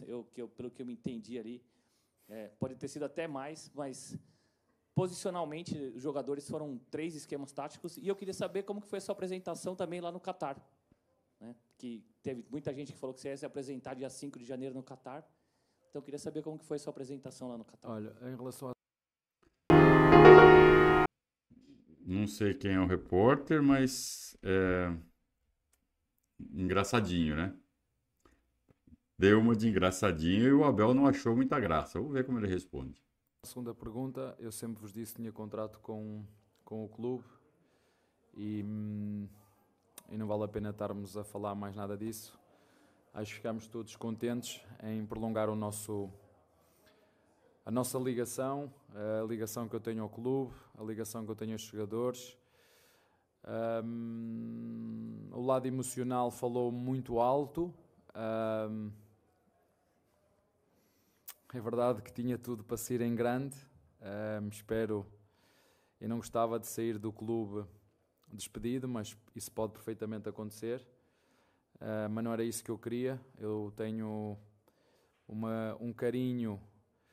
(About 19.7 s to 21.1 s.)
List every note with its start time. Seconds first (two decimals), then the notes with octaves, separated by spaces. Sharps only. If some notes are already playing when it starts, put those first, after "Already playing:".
Already playing: F2 C3 D#3 F4 G#4
20.12 D#2 D#3 F4 G#4
20.25 F#4 A#4
20.38 F#4 A#4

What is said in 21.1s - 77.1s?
Não sei quem é o repórter, mas é engraçadinho, né? Deu uma de engraçadinho e o Abel não achou muita graça. Vamos ver como ele responde. A segunda pergunta, eu sempre vos disse que tinha contrato com, com o clube e, hum, e não vale a pena estarmos a falar mais nada disso. Acho que ficamos todos contentes em prolongar o nosso, a nossa ligação, a ligação que eu tenho ao clube, a ligação que eu tenho aos jogadores. Um, o lado emocional falou muito alto. Um, é verdade que tinha tudo para sair em grande. Um, espero. Eu não gostava de sair do clube despedido, mas isso pode perfeitamente acontecer uh, mas não era isso que eu queria. Eu tenho uma, um carinho